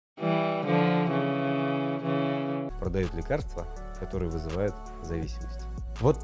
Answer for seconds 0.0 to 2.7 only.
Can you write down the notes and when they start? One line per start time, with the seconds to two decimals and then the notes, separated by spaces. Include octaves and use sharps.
0.20 E3 G3
0.65 D3 F3
1.11 C#3 E3
2.03 C#3 E3